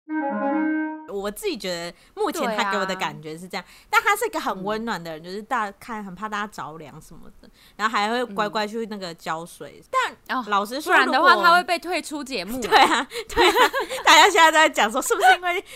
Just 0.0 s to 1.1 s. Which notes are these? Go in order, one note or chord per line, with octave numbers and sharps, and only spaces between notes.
D#4
C#4
G#3
C#4
D#4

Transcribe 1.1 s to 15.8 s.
我自己觉得目前他给我的感觉是这样，啊、但他是一个很温暖的人，就是大看很怕大家着凉什么的，然后还会乖乖去那个浇水。嗯、但老实说，不然的话他会被退出节目。对啊，对啊，大家现在都在讲说是不是因为？